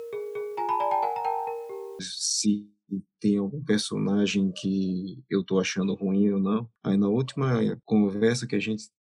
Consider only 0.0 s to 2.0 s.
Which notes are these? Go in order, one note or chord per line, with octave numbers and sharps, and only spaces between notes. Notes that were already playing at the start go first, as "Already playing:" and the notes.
Already playing: A#4
G#4
G#4
F4 G#5 A#5
A5 B5
D5 G#5 A#5
G5 A5
A#4 F#5 G#5
A#5
A#4 G5 A5
A#4
G4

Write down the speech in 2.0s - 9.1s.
se tem algum personagem que eu estou achando ruim ou não. Aí na última conversa que a gente